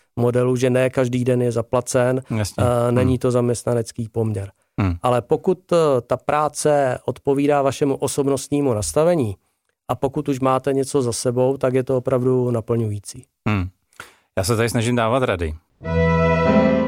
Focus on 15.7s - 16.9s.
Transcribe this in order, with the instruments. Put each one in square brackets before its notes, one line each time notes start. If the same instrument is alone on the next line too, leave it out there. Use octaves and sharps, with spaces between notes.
[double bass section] E2 [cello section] B4 E5
[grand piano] G#2 A3 [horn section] G3 C4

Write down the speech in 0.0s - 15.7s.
modelu, že ne každý den je zaplacen, Jasně. Uh, není hmm. to zaměstnanecký poměr. Hmm. Ale pokud eh, ta práce odpovídá vašemu osobnostnímu nastavení a pokud už máte něco za sebou, tak je to opravdu naplňující. Hmm. Já se tady snažím dávat rady.